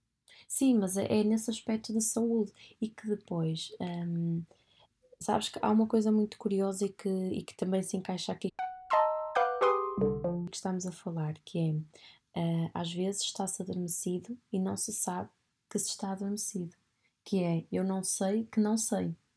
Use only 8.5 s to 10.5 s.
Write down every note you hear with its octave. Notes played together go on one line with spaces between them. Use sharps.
F#5
D#5 A5 A#5 C6 E6
B4 F5 F#5 D6 F#6 G6
G4 G#4 B4 C6 D6 D#6
C2 D3
F3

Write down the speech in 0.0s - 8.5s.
Sim, mas é, é nesse aspecto da saúde e que depois, hum, sabes que há uma coisa muito curiosa e que, e que também se encaixa aqui